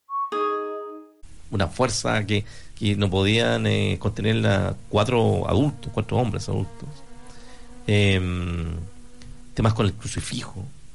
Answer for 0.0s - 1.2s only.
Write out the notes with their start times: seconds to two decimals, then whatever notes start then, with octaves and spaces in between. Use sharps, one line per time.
0.09 C#6
0.32 D#4 G#4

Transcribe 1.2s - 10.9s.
una fuerza que, que no podían eh, contenerla cuatro adultos, cuatro hombres adultos. Em, temas con el crucifijo,